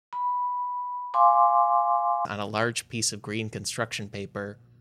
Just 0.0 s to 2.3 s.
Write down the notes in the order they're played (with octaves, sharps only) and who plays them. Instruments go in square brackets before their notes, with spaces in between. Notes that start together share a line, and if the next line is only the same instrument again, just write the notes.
[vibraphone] B5
F5 G#5 C6 D6